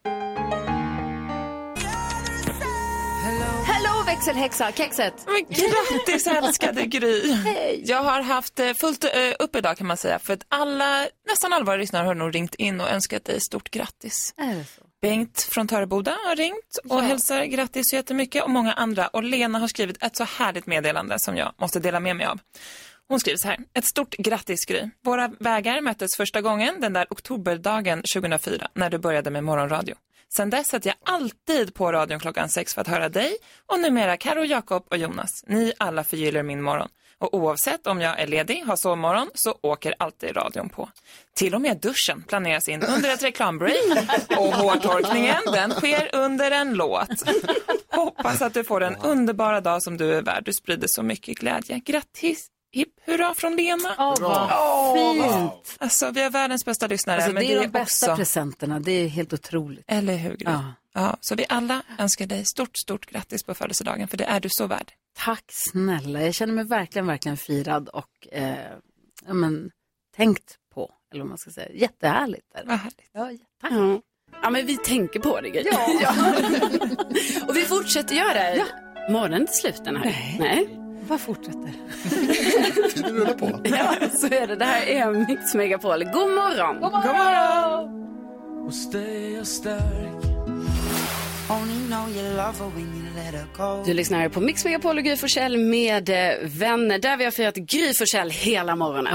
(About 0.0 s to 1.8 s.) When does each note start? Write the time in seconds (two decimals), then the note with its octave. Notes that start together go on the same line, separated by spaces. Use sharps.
0.05 G#3 G5
0.20 G5
0.36 D2 G#5
0.51 D#5
0.67 D#2 G#5
0.98 D#2
1.29 D4